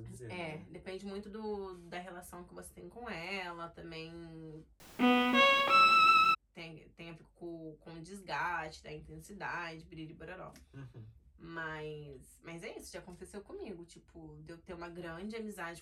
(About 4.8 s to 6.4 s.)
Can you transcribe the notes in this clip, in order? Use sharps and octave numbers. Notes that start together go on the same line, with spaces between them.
B3
C#5
E6